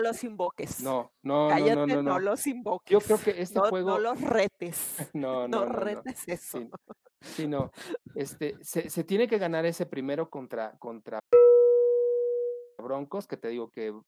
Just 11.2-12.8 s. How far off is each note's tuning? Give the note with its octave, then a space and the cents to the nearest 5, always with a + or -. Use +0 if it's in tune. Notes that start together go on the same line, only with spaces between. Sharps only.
B4 -40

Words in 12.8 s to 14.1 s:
Broncos, que te digo que